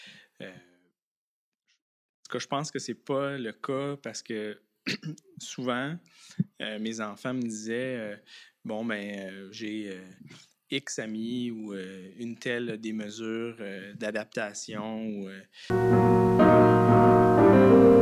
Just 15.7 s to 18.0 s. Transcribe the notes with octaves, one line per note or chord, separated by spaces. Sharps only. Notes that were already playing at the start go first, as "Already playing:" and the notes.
Already playing: A#2 F#3 F#4
A#2 F#3
A#2 F#3 D#4
A#2 F#3
A2 G3 D4
C4
A#3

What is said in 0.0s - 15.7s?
Euh, en tout cas, je pense que c'est pas le cas parce que souvent, euh, mes enfants me disaient, euh, bon, ben, euh, j'ai euh, X amis ou euh, une telle des mesures euh, d'adaptation ou, euh, tu